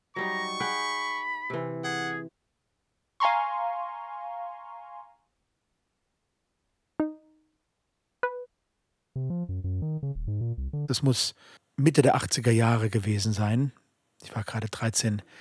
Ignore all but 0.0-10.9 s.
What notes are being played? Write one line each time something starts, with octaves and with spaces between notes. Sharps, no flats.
F#3 G3 D#4 A#5 C#6
G#4 F#5 G5 B5
C3 E3
G#4 F#5
F5 G#5 A#5 C6 C#6
D#4
B4
C3
F3
F#2
F#2
D#3
C#3
D#1
G#2
A#2
C2
D3